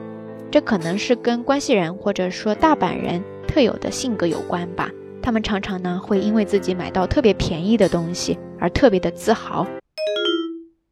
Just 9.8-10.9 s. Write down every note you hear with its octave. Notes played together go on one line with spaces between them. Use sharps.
D#5
G#4
F4
E4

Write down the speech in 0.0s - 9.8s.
这可能是跟关西人或者说大阪人特有的性格有关吧。他们常常呢会因为自己买到特别便宜的东西而特别的自豪，